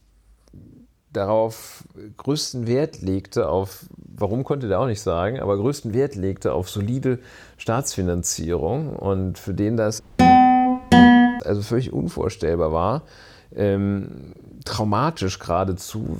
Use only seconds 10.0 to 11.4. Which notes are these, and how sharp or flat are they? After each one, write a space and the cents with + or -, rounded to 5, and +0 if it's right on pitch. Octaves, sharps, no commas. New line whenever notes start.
B3 +45
B3 -35